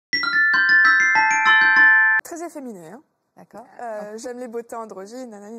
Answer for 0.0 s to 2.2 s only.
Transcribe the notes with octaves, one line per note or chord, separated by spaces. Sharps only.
B6
F6
A6
C6 G6
A6
E6 G6 B6
C7
A5 B6
D7
C6 E6 A6
G6
C6 A6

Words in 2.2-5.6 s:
très efféminé. hein. D'accord. Euh, J'aime les beautés androgynes, nanani,